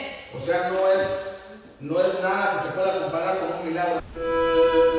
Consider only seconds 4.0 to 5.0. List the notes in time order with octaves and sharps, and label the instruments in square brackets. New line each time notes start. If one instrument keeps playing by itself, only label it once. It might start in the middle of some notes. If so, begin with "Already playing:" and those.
[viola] E4 B4